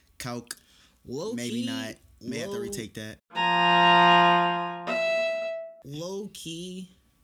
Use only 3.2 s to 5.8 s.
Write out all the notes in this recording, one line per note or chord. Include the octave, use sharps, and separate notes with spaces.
F3 G#5 A#5
E5